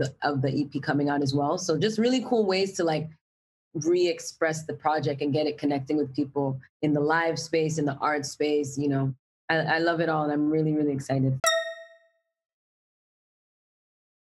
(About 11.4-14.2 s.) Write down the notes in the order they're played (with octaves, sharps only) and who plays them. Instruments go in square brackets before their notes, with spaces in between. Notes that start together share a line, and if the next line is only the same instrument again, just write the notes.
[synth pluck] E5 A#6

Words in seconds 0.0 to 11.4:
the of the EP coming out as well. So just really cool ways to like re-express the project and get it connecting with people in the live space, in the art space. You know, I, I love it all, and I'm really, really excited